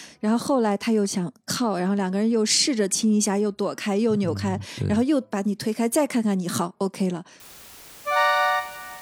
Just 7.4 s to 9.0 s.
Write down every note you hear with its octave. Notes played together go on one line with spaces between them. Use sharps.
D5 F#5 A#5